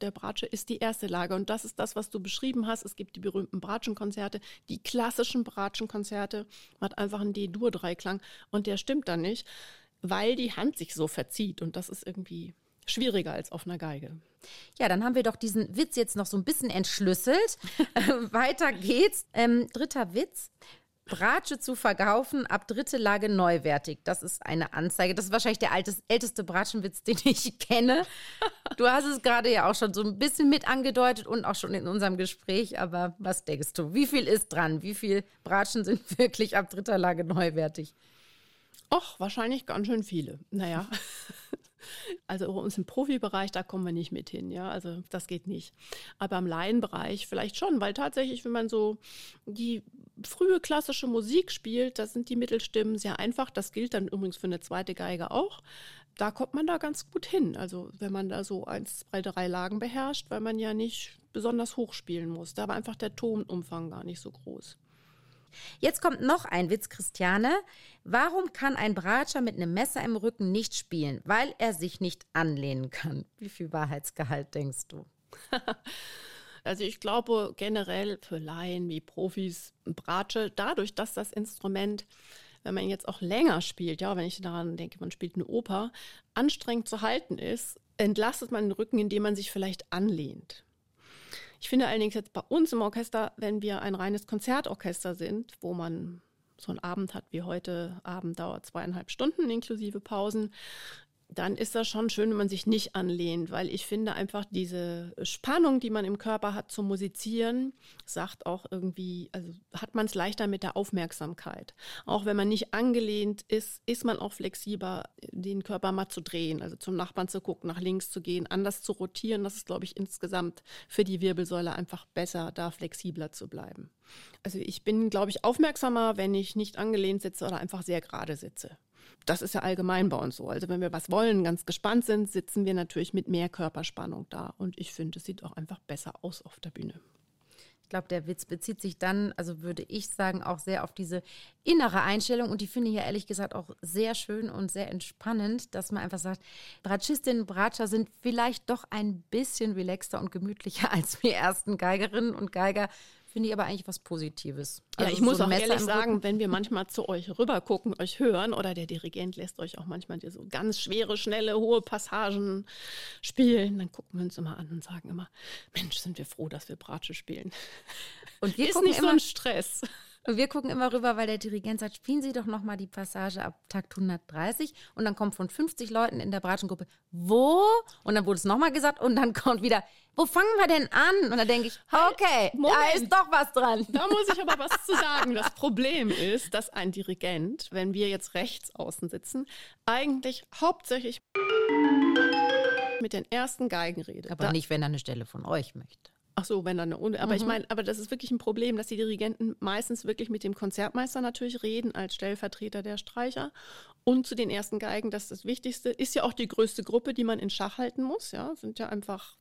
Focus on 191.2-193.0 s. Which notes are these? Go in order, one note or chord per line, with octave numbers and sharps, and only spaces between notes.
G4
A4
D4
C#4
E4
B4
G#5
C5
B4
G5